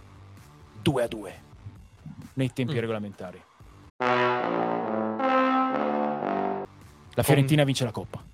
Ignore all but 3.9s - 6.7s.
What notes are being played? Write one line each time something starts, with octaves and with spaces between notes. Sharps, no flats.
B2
A#1
A2
C4
D2
G1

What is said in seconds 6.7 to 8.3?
La Fiorentina vince la coppa.